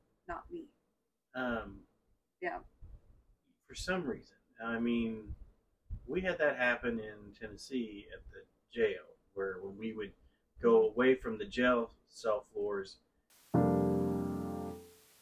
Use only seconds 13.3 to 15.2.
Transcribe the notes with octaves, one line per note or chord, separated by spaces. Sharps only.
F2 C3 G3 A#3 D4